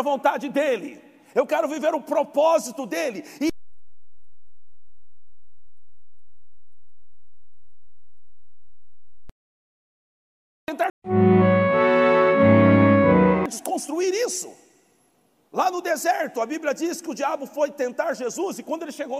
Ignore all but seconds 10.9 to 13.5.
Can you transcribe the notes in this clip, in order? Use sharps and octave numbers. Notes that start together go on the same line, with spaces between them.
G#2 F#3 B3 F#4
C#5
E3 B3 F#4 A4
G#2 D#3 F#3 A3 C#4
D#2 D#3 F#3 B4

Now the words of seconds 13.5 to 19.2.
desconstruir isso. Lá no deserto, a Bíblia diz que o diabo foi tentar Jesus, e quando ele chegou